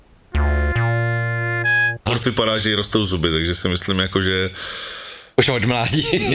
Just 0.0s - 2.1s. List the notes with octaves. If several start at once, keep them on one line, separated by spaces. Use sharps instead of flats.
D2 F4
A#2
G#5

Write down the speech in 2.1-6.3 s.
furt vypadá, že jí rostou zuby, takže si myslím jako, že... Už od mládí.